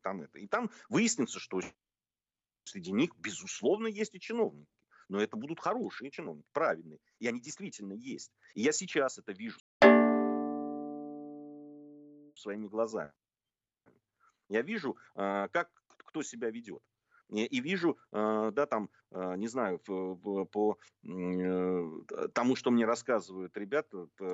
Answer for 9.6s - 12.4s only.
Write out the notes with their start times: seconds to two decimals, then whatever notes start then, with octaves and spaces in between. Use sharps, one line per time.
9.82 D3 A#3 G4 D5 E5